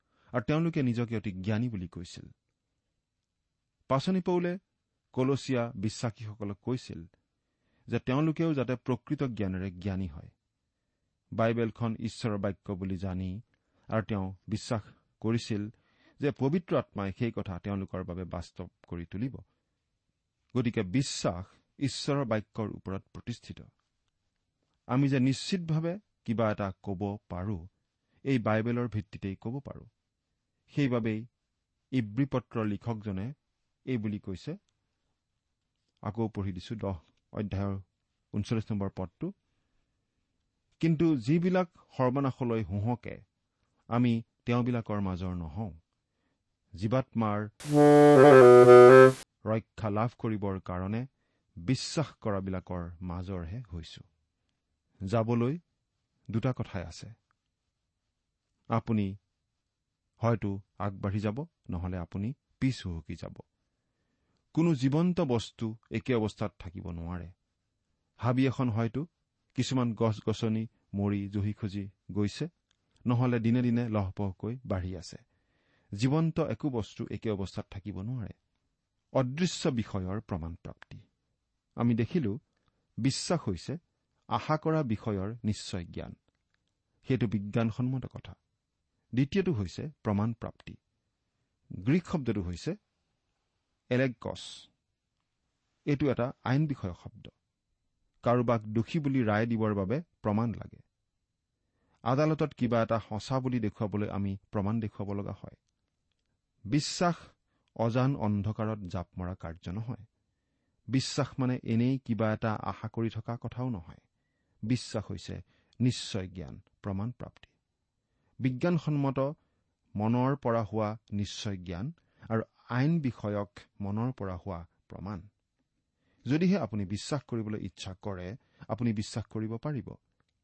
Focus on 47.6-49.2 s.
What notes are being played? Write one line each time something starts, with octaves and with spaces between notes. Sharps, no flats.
D3
C3
D3
C3
B2
B2
C3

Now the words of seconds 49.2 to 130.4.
ৰক্ষা লাভ কৰিবৰ কাৰণে বিশ্বাস কৰাবিলাকৰ মাজৰহে হৈছো। যাবলৈ দুটা কথাই আছে। আপুনি হয়তো আগবাঢ়ি যাব নহলে আপুনি পিছ হুহকি যাব। কোনো জীৱন্ত বস্তু একে অৱস্থাত থাকিব নোৱাৰে। হাবি এখন হয়তো কিছুমান গছ গছনি মৰি জহি খজি গৈছে। নহলে দিনে দিনে লহপহকৈ বাঢ়ি আছে। জীৱন্ত একো বস্তু একে অৱস্থাত থাকিব নোৱাৰে। অদৃশ্য বিষয়ৰ প্ৰমাণ প্ৰাপ্তি আমি দেখিলো বিশ্বাস হৈছে আশা কৰা বিষয়ৰ নিশ্চয় জ্ঞান। সেইটো বিজ্ঞানসন্মত কথা। দ্বিতীয়টো হৈছে প্ৰমাণ প্ৰাপ্তি গ্ৰীক শব্দটো হৈছে এলেগছ এইটো এটা আইন বিষয়ক শব্দ। কাৰোবাক দোষী বুলি ৰায় দিবৰ বাবে প্ৰমাণ লাগে। আদালতত কিবা এটা সঁচা বুলি দেখুৱাবলৈ আমি প্ৰমাণ দেখুৱাব লগা হয়। বিশ্বাস অজান অন্ধকাৰত জাপ মৰা কাৰ্য নহয়। বিশ্বাস মানে এনেই কিবা এটা আশা কৰি থকা কথাও নহয়। বিশ্বাস হৈছে নিশ্চয় জ্ঞান প্ৰমাণ প্ৰাপ্তি। বিজ্ঞানসন্মত মনৰ পৰা হোৱা নিশ্চয় জ্ঞান আৰু আইন বিষয়ক মনৰ পৰা হোৱা প্ৰমাণ। যদিহে আপুনি বিশ্বাস কৰিবলৈ ইচ্ছা কৰে আপুনি বিশ্বাস কৰিব পাৰিব।